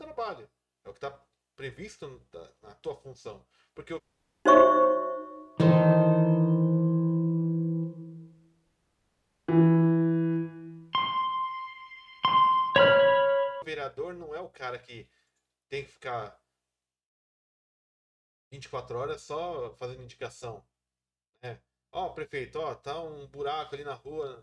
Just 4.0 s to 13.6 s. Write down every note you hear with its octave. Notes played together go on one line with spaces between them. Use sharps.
D#4 F#4 C5 C#5 E5 C#6
D#3 E3 D#4 A4 C5
E3
C6
C6
C#5 B5 F6